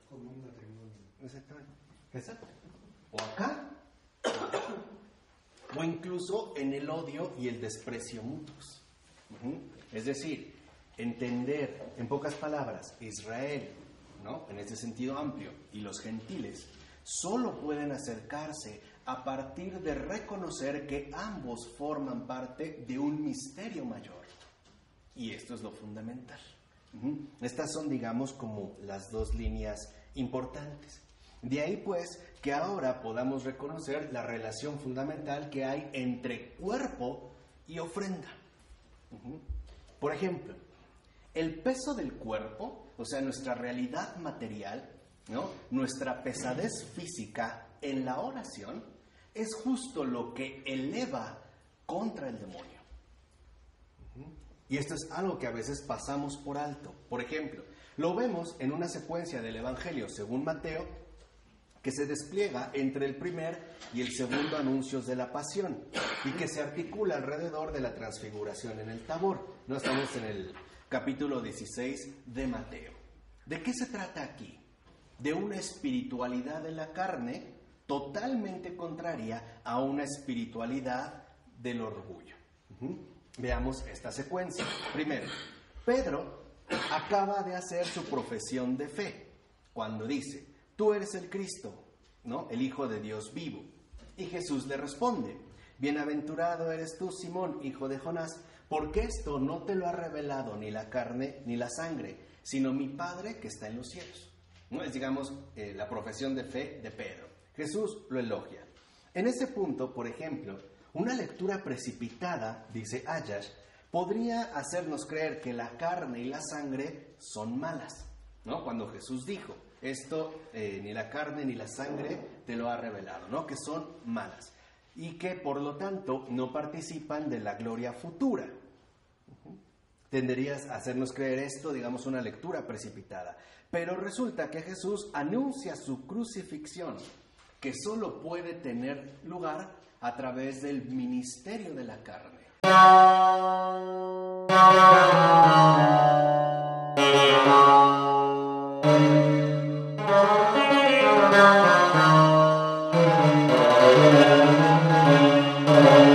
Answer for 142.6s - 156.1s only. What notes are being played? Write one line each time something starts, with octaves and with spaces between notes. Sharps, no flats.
F#3
F#3
F#3
F3
E3
D#3
D3
C#3
C#3
C3
C#3
D3
G#3
G3
G#3
A3
C#4
C#4
C4
G#3
G3
G3
F3
D#3
E3
D#3
D3
B2
A#2
A#2
B2
D3
C#3
C#3
D3
D#3
E3
D#3
C#3
D3
C#3
C3
C#3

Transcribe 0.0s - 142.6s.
Como un matrimonio. Exactamente. Exacto. O acá, o incluso en el odio y el desprecio mutuos. Es decir, entender, en pocas palabras, Israel, ¿no? en este sentido amplio, y los gentiles, solo pueden acercarse a partir de reconocer que ambos forman parte de un misterio mayor. Y esto es lo fundamental. Estas son, digamos, como las dos líneas importantes. De ahí pues que ahora podamos reconocer la relación fundamental que hay entre cuerpo y ofrenda. Por ejemplo, el peso del cuerpo, o sea, nuestra realidad material, ¿no? Nuestra pesadez física en la oración es justo lo que eleva contra el demonio. Y esto es algo que a veces pasamos por alto. Por ejemplo, lo vemos en una secuencia del Evangelio según Mateo, que se despliega entre el primer y el segundo anuncios de la pasión y que se articula alrededor de la transfiguración en el Tabor. No estamos en el capítulo 16 de Mateo. ¿De qué se trata aquí? De una espiritualidad de la carne totalmente contraria a una espiritualidad del orgullo. Veamos esta secuencia. Primero, Pedro acaba de hacer su profesión de fe cuando dice, tú eres el Cristo, ¿no? El Hijo de Dios vivo. Y Jesús le responde, bienaventurado eres tú, Simón, hijo de Jonás, porque esto no te lo ha revelado ni la carne ni la sangre, sino mi Padre que está en los cielos. ¿No? Es, digamos, eh, la profesión de fe de Pedro. Jesús lo elogia. En ese punto, por ejemplo, una lectura precipitada, dice Ayash, podría hacernos creer que la carne y la sangre son malas. ¿no? Cuando Jesús dijo, esto eh, ni la carne ni la sangre te lo ha revelado, ¿no? Que son malas y que por lo tanto no participan de la gloria futura. Tenderías a hacernos creer esto, digamos, una lectura precipitada. Pero resulta que Jesús anuncia su crucifixión, que solo puede tener lugar a través del ministerio de la carne.